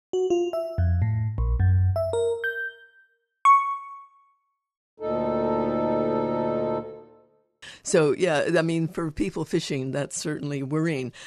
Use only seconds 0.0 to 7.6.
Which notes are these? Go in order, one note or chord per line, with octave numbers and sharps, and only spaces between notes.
F#4
F4
E5
F2
A2
A#1
F#2
E5
A#4
G6
C#6
D2 A#2 D#4 A4